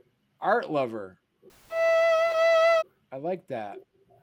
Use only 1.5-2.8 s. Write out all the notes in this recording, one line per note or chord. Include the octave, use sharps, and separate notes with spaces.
E5
E5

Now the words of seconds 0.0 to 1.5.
art lover.